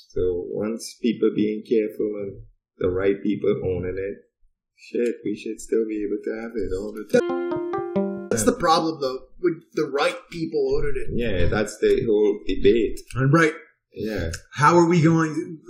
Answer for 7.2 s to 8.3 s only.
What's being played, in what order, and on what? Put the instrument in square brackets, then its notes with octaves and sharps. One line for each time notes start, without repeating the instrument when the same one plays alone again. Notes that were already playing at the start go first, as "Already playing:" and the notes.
Already playing: [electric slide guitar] F4
[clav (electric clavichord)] C4
D#4
G4
G3